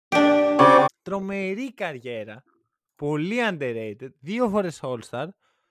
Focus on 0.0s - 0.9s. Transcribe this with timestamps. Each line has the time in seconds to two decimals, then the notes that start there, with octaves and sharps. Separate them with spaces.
0.12 D4 G4
0.59 C#3 C4 F#4 D5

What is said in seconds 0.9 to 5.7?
Τρομερή καριέρα. Πολύ underrated. Δύο φορές All-Star.